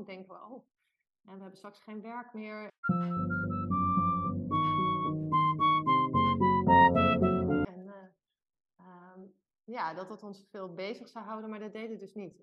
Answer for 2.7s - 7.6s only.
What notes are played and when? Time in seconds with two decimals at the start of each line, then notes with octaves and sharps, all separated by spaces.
2.83 F6
2.89 F3 E6
3.09 E6
3.16 G1
3.29 F6
3.42 G1
3.49 E6
3.70 F#2 D6
3.97 F3
4.24 G1
4.50 D#3 C#6
4.78 F#3
5.05 D#3
5.31 D#3 C6
5.59 D#3 C#6
5.86 C3 C6
6.13 F#1 C6
6.40 F#3 B5
6.67 F2 A#5
6.94 F#1 E5
7.21 F#3 E5
7.48 D3 F5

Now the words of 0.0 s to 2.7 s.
En denken we, oh, en we hebben straks geen werk meer.